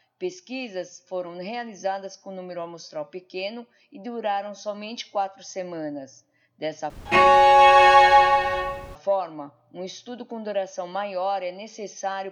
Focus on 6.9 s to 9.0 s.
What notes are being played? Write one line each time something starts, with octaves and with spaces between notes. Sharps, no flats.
F#4 C#5 G#5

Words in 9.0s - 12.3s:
forma, um estudo com duração maior é necessário